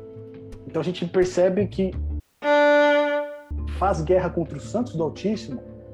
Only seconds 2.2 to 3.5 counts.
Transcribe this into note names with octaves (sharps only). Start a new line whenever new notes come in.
D4